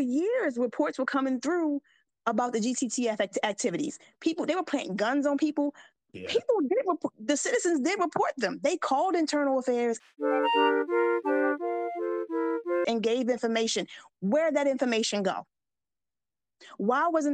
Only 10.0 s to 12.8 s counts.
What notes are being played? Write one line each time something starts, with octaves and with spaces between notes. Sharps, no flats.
D4 A4 C5
G5
A#5
D4 G4 A#4
F4 A#4
D4 G4 C5 A5
G5
F4 A#4 F5
F4 A4 C5
E4 A#4
F4 C5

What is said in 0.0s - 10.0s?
years reports were coming through about the GTTF act- activities. People they were planting guns on people. Yeah. People did report, the citizens did report them. They called internal affairs